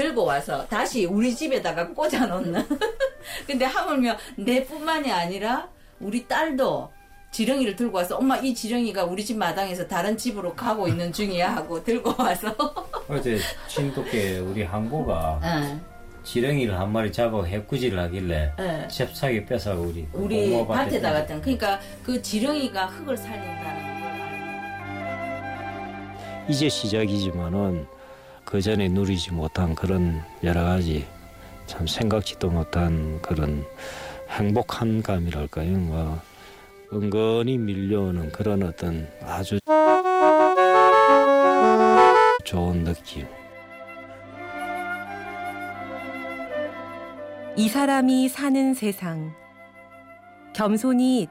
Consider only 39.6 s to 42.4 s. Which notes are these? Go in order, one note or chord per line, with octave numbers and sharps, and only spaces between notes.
D#4
F#4
F#4
D#4
F#4
F#4 C#5
A4
A4
C#4
C#4
F#4
A3
F#4
A4 B4
A4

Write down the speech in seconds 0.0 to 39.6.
들고 와서 다시 우리 집에다가 꽂아 놓는. 근데 하물며 내뿐만이 아니라 우리 딸도 지렁이를 들고 와서 엄마 이 지렁이가 우리 집 마당에서 다른 집으로 가고 있는 중이야 하고 들고 와서 어제 친독계 우리 항고가 응. 지렁이를 한 마리 잡아 해꾸지를 하길래 응. 잽싸게 뺏어 우리 우리 고모 밭에 밭에다. 갔던 그러니까 그 지렁이가 흙을 살린다는 걸 이제 시작이지만은 그 전에 누리지 못한 그런 여러 가지 참 생각지도 못한 그런 행복한 감이랄까요. 뭐 은근히 밀려오는 그런 어떤 아주